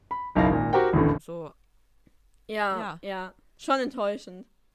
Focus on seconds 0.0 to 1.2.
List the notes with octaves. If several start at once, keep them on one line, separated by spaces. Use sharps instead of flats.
B5
F#1 B1 D#4 E4 F5 A#6
G#1 A#2
F#4 G4 A#4 C5 F#5 G5
A1 D#2 A2 D3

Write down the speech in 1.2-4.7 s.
So, Ja, ja. Schon enttäuschend.